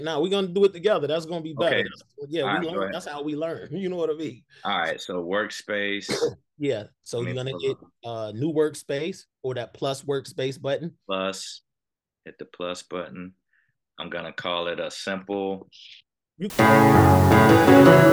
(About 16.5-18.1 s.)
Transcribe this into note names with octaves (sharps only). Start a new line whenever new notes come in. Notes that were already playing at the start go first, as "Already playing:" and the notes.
A2 C#3
F#2
A2 C#3
E3
C#3 F#3
E3 F#3